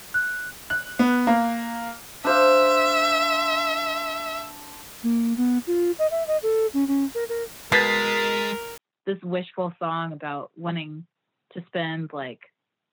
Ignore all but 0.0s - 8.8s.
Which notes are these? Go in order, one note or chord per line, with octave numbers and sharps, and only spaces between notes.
F#6
F#6
B3
A#3
D4 C5 E5 F5
A#3
B3
F4
D#5
E5
D#5
A4
C#4
C#4
A#4
A#4
B2 G#3 A#4 A6 B6 C7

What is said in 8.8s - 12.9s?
this wishful song about wanting to spend like